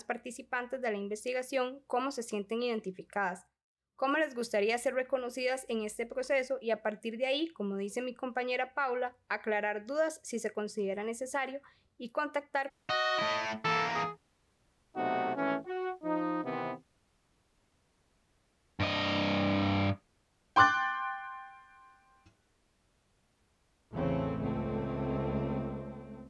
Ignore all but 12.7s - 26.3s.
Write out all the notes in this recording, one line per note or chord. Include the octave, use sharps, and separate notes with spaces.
F#4 D#5
A3 E4
E3 A#3 A4
G#4
B1 C3 A3 D#4 F#4
G#1 E3 A3 C#4
F#4
F3 D#4
C3 D#3 E3 B3 C4
G2 D#5
G5 C6 D6 F#6 A6
A1 E2 C#3 E3 A3 C4
C#2 A3 C4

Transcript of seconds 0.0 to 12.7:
participantes de la investigación cómo se sienten identificadas, cómo les gustaría ser reconocidas en este proceso y a partir de ahí, como dice mi compañera Paula, aclarar dudas si se considera necesario y contactar